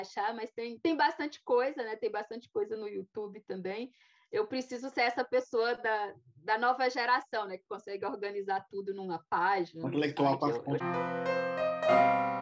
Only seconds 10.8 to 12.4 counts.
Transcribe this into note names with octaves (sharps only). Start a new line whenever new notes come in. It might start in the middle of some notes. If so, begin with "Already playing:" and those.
Already playing: C3 F3 C4
B4
C5
D#5
D#5
B2 G3 C4 F5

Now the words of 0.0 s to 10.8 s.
achar, mas tem, tem bastante coisa, né? Tem bastante coisa no YouTube também eu preciso ser essa pessoa da, da nova geração, né? Que consegue organizar tudo numa página. Intelectual 4.0.